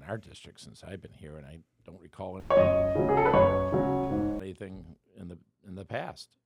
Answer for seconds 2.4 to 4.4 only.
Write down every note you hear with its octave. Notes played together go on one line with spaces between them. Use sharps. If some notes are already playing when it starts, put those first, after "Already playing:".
C#5
F#2 D#5
C#3 F#3
G#4
A4
B4
F#2 C#5
C#3 F#3
G#2